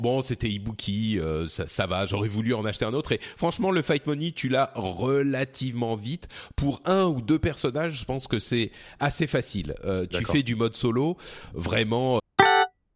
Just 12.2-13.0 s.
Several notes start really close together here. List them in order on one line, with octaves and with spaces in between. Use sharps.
G4 A4 F#5